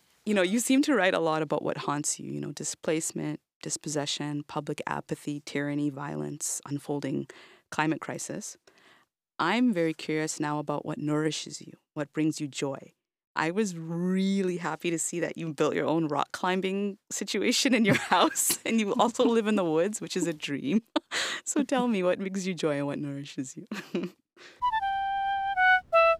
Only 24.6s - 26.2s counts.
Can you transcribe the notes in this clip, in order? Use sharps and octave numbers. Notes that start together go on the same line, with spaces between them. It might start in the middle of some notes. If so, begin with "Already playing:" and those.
B5
A5
G5
F#5
E5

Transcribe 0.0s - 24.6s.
you know, you seem to write a lot about what haunts you, you know, displacement, dispossession, public apathy, tyranny, violence, unfolding climate crisis. I'm very curious now about what nourishes you, what brings you joy. I was really happy to see that you built your own rock climbing situation in your house and you also live in the woods, which is a dream. so tell me what makes you joy and what nourishes you.